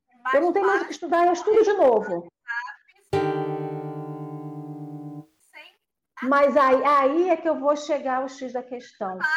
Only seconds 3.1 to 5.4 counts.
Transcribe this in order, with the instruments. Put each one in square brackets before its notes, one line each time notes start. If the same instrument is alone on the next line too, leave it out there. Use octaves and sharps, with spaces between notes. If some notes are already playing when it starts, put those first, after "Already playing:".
[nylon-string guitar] D3 D#3 G4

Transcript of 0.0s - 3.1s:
eu não tenho mais o que estudar, eu estudo de novo.